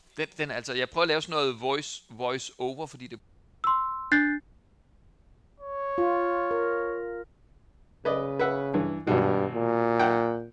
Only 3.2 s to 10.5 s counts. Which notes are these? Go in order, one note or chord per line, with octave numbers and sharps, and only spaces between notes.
C6 E6
D4 F#6 G6 A6 C7
C#5
F4
A#4
C#3 B4 D5 D#5
B4 E5 F#5
G2 E3
G#1 G2 B2
A#2
F#5 G5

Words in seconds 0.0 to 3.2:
Den, den, altså, jeg prøver at lave sådan noget voice, voice over, fordi det er